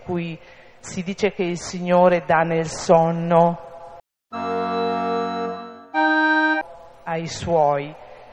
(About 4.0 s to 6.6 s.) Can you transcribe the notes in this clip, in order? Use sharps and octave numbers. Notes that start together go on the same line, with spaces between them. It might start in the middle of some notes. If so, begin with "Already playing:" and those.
F#2 A#3 E6
D#4 G5